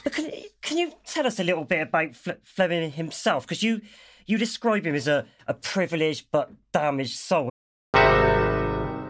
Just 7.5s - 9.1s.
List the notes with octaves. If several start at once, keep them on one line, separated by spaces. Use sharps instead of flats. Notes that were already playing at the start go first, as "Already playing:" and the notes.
G#1 C3 G3 D#4 F#4 E5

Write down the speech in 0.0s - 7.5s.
But can, can you tell us a little bit about Fleming himself? Because you, you describe him as a, a privileged but damaged soul.